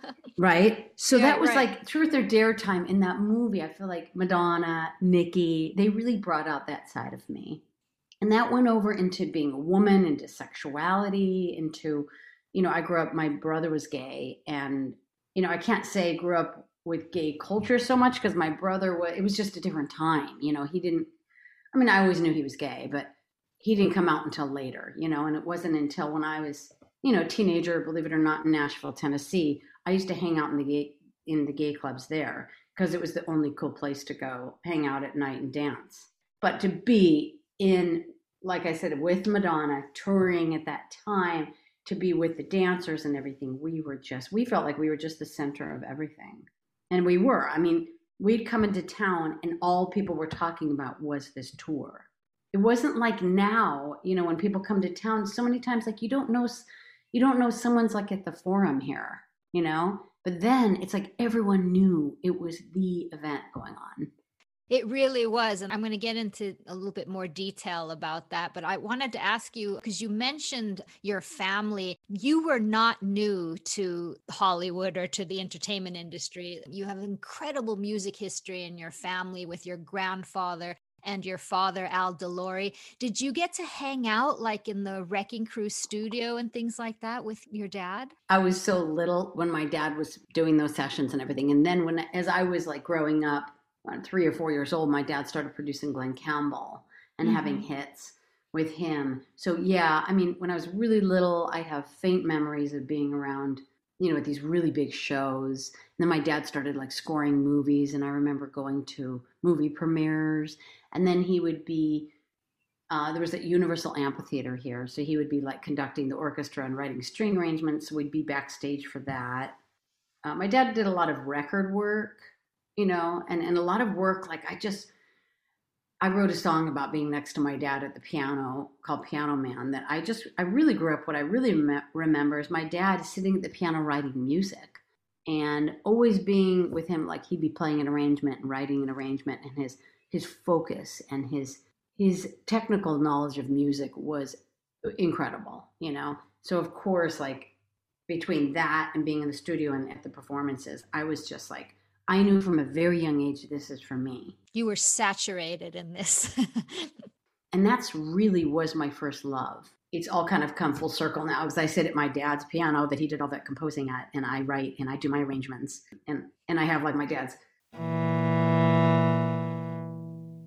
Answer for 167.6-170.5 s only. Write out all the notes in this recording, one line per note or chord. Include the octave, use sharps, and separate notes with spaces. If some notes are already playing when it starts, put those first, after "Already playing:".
A#2 E3